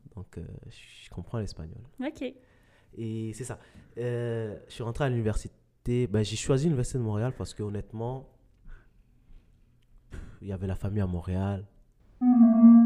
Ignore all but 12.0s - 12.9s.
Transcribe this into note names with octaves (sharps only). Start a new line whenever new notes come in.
B3
A#3
A3
A#3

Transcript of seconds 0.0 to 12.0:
Donc, euh, je comprends l'espagnol. OK. Et c'est ça. Je suis rentré à l'université. Ben, j'ai choisi l'université de Montréal parce que honnêtement, il y avait la famille à Montréal.